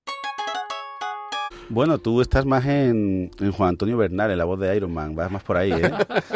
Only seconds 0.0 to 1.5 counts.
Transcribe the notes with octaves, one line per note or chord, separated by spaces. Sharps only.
C#5 C#6
G#5
G#4 G#5
E5
F#5
C#5 E5
G#4 F#5
D5 G#5